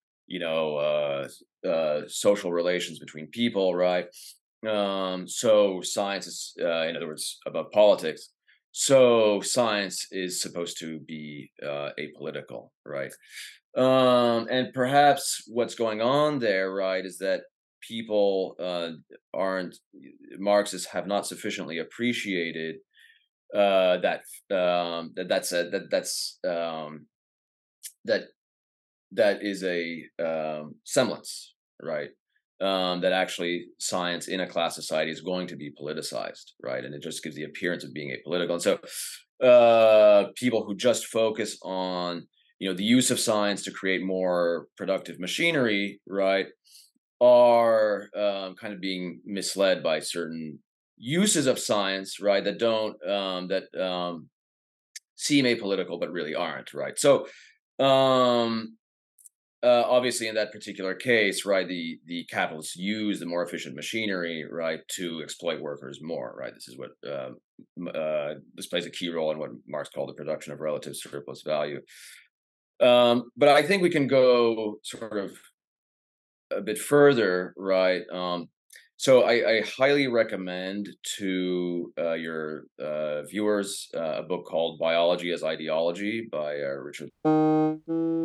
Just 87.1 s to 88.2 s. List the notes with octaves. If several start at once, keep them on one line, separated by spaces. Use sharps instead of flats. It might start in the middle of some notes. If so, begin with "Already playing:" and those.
D#3
E3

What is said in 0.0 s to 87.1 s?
you know, uh, uh, social relations between people, right? Um, so science is, uh, in other words, above politics. So science is supposed to be uh, apolitical, right? Um, and perhaps what's going on there, right, is that people uh, aren't Marxists have not sufficiently appreciated uh, that um, that that's a, that that's um, that that is a um, semblance, right? Um, that actually science in a class society is going to be politicized, right? And it just gives the appearance of being apolitical. And so, uh, people who just focus on you know the use of science to create more productive machinery right are um, kind of being misled by certain uses of science right that don't um, that um, seem apolitical but really aren't right so um, uh, obviously in that particular case right the the capitalists use the more efficient machinery right to exploit workers more right? This is what uh, uh, this plays a key role in what marx called the production of relative surplus value. Um, but I think we can go sort of a bit further, right? Um, so I, I, highly recommend to uh, your uh, viewers uh, a book called Biology as Ideology by uh, Richard